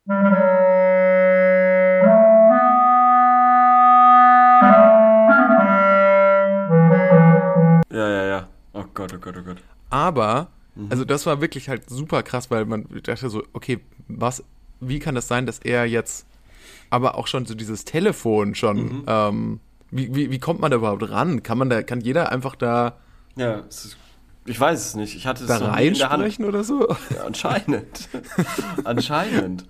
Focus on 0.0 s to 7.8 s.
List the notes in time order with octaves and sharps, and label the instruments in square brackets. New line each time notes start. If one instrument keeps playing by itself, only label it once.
[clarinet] G3
G3
F#3
G3
A3
B3
G3
A3
C#4
B3
A3
G3
E3
F#3
E3
F#3
E3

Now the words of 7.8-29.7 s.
Ja, ja, ja. Oh Gott, oh Gott, oh Gott. Aber, Mhm. also das war wirklich halt super krass, weil man dachte so, okay, was, wie kann das sein, dass er jetzt, aber auch schon so dieses Telefon schon, Mhm. ähm, wie, wie, wie kommt man da überhaupt ran? Kann man da, kann jeder einfach da, Ja, es ist, ich weiß es nicht. Ich hatte es da reinsprechen oder so? Ja, anscheinend. anscheinend.